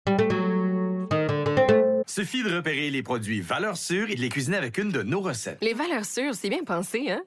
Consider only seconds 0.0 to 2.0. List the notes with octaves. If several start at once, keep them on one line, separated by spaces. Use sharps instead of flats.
G3
A3
F#3
D#3
D3
D3
C4
A3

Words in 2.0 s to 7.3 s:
Suffit de repérer les produits valeurs sûres et de les cuisiner avec une de nos recettes. Les valeurs sûres, c'est bien pensé, hein?